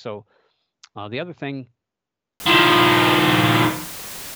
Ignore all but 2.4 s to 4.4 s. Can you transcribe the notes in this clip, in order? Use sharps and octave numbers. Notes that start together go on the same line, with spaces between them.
D#3 F3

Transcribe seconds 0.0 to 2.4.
So uh, the other thing,